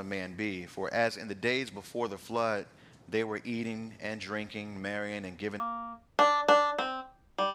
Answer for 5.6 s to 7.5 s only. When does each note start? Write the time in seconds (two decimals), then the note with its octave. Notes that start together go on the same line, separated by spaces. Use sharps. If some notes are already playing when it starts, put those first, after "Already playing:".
Already playing: A#3
6.19 D4
6.48 D4
6.78 C4
7.38 G3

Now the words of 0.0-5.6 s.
of Man be. For as in the days before the flood, they were eating and drinking, marrying and giving